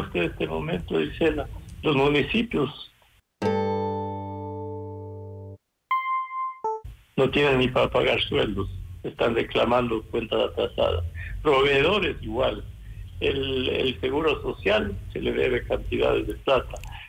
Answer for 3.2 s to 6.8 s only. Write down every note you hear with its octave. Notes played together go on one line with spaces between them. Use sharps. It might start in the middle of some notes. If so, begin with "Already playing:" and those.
G2 A4
C6
A4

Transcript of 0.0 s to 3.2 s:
usted este momento, dice los municipios